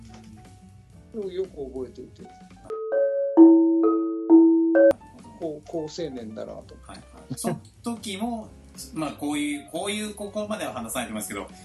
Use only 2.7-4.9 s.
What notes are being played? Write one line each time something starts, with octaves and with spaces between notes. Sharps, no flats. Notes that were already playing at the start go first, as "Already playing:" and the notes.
Already playing: A4
C#5
E4
A4
E4
C#5